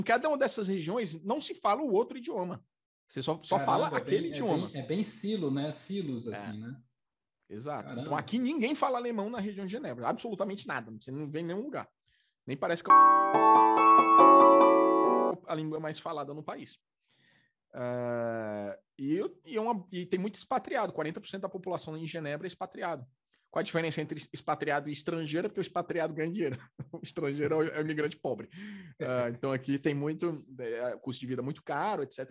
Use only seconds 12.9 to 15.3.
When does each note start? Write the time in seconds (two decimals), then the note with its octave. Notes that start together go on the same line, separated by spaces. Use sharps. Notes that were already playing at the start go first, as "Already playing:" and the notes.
Already playing: G3 D4 E4 G5 B5 C#6 E6
13.34 A3 E4 A5 C#6
13.55 B5 D6
13.77 C#6 E6
13.98 C#6 E6
14.18 F#3 C#4 E4 B5 D6
14.40 B5 D6
14.60 B5 D6
15.04 G3 B3 E4